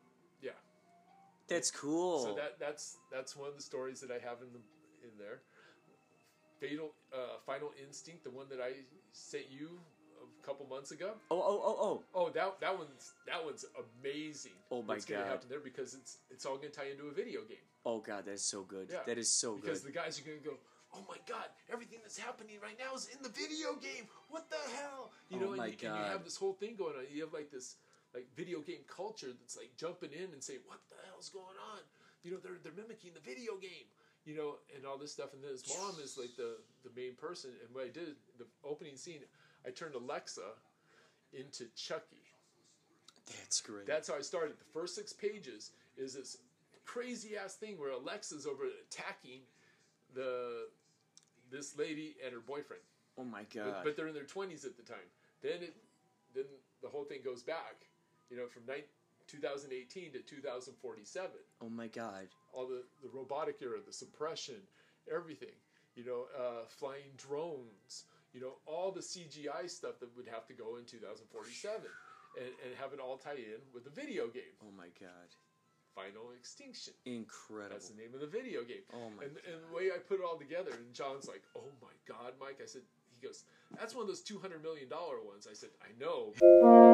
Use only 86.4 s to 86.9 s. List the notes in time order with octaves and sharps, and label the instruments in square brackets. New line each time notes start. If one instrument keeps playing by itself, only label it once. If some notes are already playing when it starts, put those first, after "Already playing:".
Already playing: [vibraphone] F4 C5 D#5
[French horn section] A#3